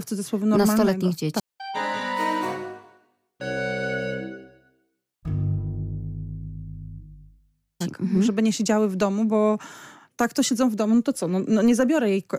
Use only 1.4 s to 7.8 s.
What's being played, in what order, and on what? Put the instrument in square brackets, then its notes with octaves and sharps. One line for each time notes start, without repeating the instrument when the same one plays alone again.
[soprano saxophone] G5
[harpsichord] G#3 C4 D4 [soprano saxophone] G#4 [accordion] A#5 B5 F#6
[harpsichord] G3 B3 C4
[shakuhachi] D#4 [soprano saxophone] A#4
[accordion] G#2 C#3 A#3 [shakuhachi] F#4
[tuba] C2 [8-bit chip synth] C#5 [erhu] F#5
[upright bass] G1 D#3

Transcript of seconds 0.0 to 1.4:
cudzysłowie normalnego. nastoletnich dzieci.